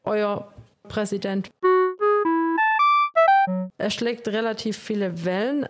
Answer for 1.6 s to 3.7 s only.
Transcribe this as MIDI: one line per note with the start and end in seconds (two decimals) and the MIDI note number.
1.64 1.88 66
2.01 2.20 68
2.25 2.56 64
2.57 2.75 81
2.79 3.05 86
3.16 3.25 76
3.28 3.46 79
3.47 3.63 54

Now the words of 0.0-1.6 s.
Euer Präsident.